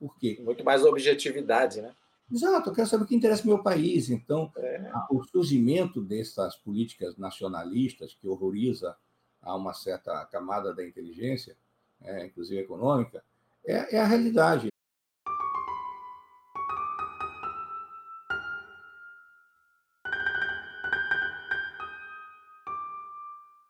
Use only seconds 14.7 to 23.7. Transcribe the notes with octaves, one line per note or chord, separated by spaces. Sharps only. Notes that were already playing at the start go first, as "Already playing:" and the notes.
D6
C#6
C6
B5
C#6
D#6
D6
D#6
D#6
E6
F6
F#6
G6
F#6
G6
F#6
G6
F#6
F#6
G6
G6
F#6
G6
D#6
D6